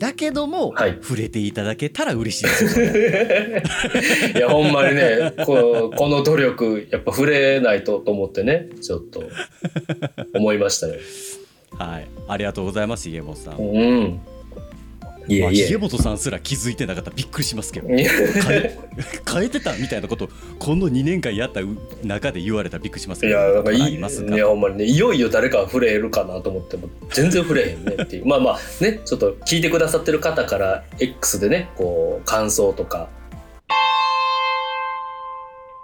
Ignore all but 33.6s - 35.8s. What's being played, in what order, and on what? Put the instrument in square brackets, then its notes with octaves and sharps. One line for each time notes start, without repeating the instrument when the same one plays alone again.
[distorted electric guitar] C5 [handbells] A5 C#6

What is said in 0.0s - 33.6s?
だけども、はい。触れていただけたら嬉しいですよ。いやほんまにねここの努力やっぱ触れないとと思ってねちょっと思いましたよ。はい。ありがとうございますひげもさん、うん、まあ、いえ。いえ重本さんすら気づいてなかったらびっくりしますけど。変え 変えてたみたいなことこの2年間やった 中で言われたらびっくりしますけど。いやなんかいあいりまいやほんまに。ねいよいよ誰か触れるかなと思っても全然触れへんねっていう。まあまあねちょっと聞いてくださってる方から X でねこう感想とか